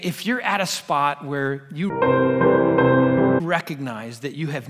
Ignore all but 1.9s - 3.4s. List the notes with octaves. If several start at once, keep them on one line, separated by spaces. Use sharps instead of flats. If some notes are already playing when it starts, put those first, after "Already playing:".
Already playing: C3 E3 G3 A#4
C3 C5
E3 G3 C5
C3 C5
E3 G3